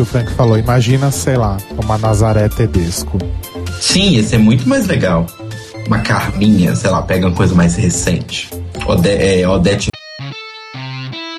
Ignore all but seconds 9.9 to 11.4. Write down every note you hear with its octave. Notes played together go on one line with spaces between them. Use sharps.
D#5
C#3
A4
C3
E4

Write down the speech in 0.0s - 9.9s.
Frank falou. Imagina, sei lá, uma Nazaré Tedesco. Sim, esse é muito mais legal. Uma Carminha, sei lá, pega uma coisa mais recente. Ode é, Odete